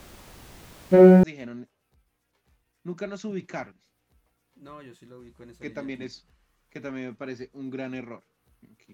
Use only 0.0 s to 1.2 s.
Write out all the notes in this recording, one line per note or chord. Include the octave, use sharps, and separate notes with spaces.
F#3